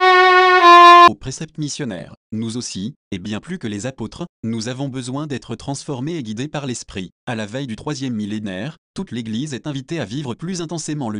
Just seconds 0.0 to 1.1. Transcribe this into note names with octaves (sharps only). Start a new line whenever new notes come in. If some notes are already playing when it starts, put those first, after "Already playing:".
Already playing: F#4
F4